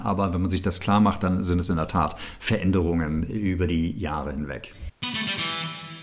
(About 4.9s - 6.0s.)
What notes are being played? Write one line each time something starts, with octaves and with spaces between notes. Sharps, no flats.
B3
A3
G3
E3